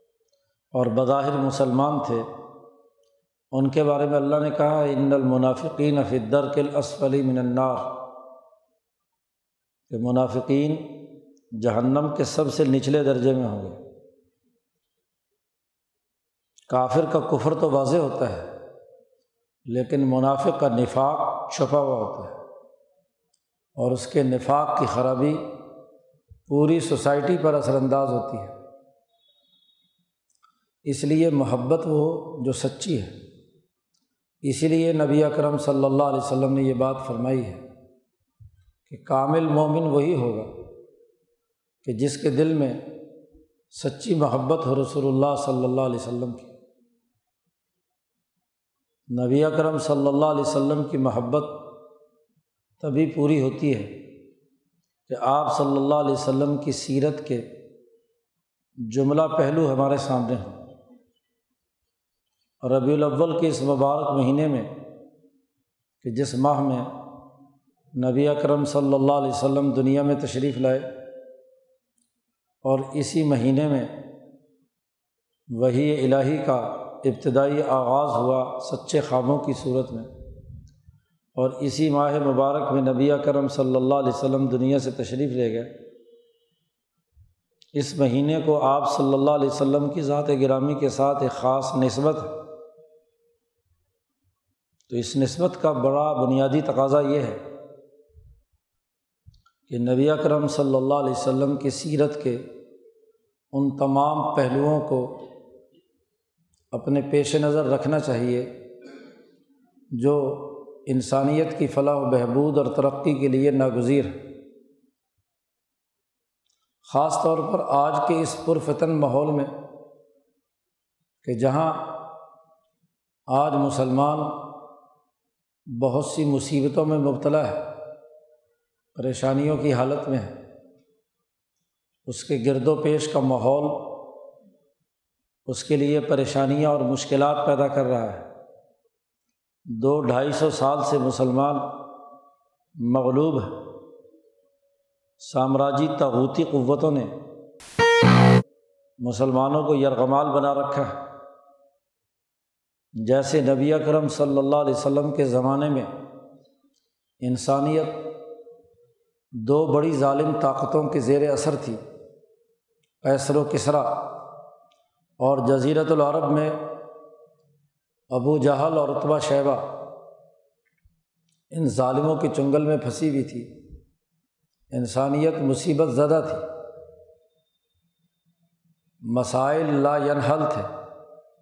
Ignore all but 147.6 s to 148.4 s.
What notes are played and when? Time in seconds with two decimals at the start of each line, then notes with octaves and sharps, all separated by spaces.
147.79 A#4
148.03 B1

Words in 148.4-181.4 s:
مسلمانوں کو یرغمال بنا رکھا ہے۔ جیسے نبی اکرم صلی اللہ علیہ وسلم کے زمانے میں انسانیت دو بڑی ظالم طاقتوں کے زیر اثر تھی پیسر و کسرا، اور جزیرت العرب میں ابو جہل اور رتبہ شیبہ۔ ان ظالموں کے چنگل میں پھنسی ہوئی تھی۔ انسانیت مصیبت زدہ تھی۔ مسائل لا ینحل تھے۔